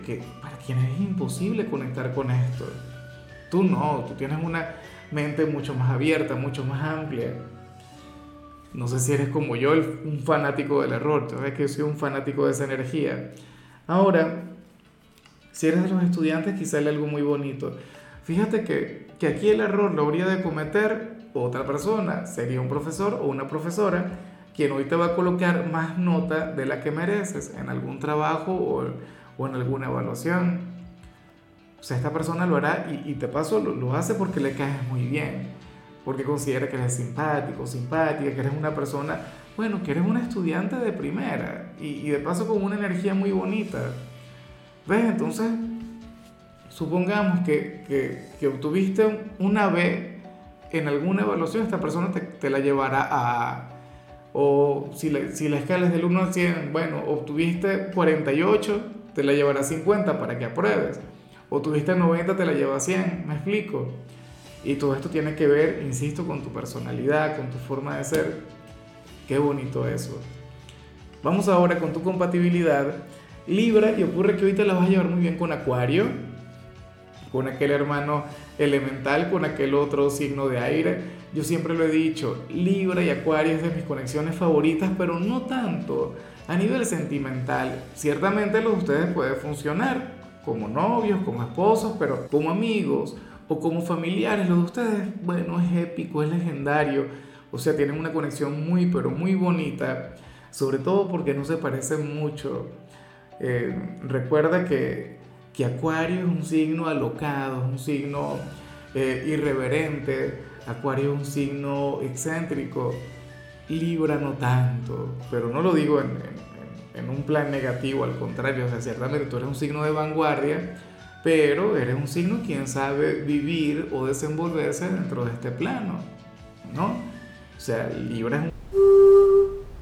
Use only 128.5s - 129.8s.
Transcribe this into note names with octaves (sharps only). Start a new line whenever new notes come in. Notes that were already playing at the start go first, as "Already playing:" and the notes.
G4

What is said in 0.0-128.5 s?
que para quienes es imposible conectar con esto. Tú no, tú tienes una mente mucho más abierta, mucho más amplia. No sé si eres como yo, un fanático del error, sabes que soy un fanático de esa energía. Ahora, si eres de los estudiantes, quizá hay algo muy bonito. Fíjate que, que aquí el error lo habría de cometer otra persona, sería un profesor o una profesora, quien hoy te va a colocar más nota de la que mereces en algún trabajo o, en alguna evaluación. O sea, esta persona lo hará y, y te paso, lo, lo, hace porque le caes muy bien, porque considera que eres simpático, simpática, que eres una persona, bueno, que eres una estudiante de primera y, y de paso con una energía muy bonita. ¿Ves? Entonces, supongamos que, que, obtuviste una B en alguna evaluación, esta persona te, la llevará a. O si la, si la escala es del 1 al 100, bueno, obtuviste 48, te la llevará a 50 para que apruebes. o tuviste 90, te la lleva a 100, me explico. Y todo esto tiene que ver, insisto, con tu personalidad, con tu forma de ser. Qué bonito eso. Vamos ahora con tu compatibilidad. Libra, y ocurre que te la vas a llevar muy bien con Acuario, con aquel hermano elemental, con aquel otro signo de aire. Yo siempre lo he dicho, Libra y Acuario es de mis conexiones favoritas, pero no tanto a nivel sentimental. Ciertamente lo de ustedes puede funcionar como novios, como esposos, pero como amigos o como familiares, lo de ustedes, bueno, es épico, es legendario. O sea, tienen una conexión muy, pero muy bonita, sobre todo porque no se parecen mucho. Eh, recuerda que, que Acuario es un signo alocado, un signo eh, irreverente, Acuario es un signo excéntrico, Libra no tanto, pero no lo digo en, en, un plan negativo, al contrario, o sea, ciertamente tú eres un signo de vanguardia, pero eres un signo quien sabe vivir o desenvolverse dentro de este plano, ¿no? O sea, Libra es